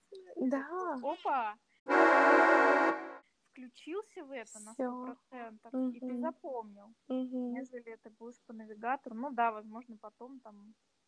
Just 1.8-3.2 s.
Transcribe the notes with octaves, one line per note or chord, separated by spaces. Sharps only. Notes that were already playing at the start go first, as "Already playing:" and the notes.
C#4 D4 E4 F#4 A#4 C5